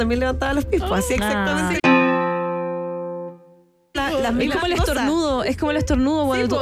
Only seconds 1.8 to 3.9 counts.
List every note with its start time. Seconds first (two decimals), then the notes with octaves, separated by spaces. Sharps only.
1.84 F3 C4